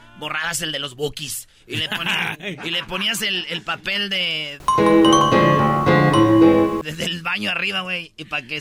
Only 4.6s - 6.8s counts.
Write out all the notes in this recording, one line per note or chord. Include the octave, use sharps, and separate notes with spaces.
C6
E3 G#3
C6
D2 C6
C#6
C6
D3 F3 G#3
D2
D3 F3 G#3
A2 C6
E3 G#3 C4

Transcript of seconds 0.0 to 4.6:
borrabas el de los bookies y le ponías, y le ponías el, el papel de,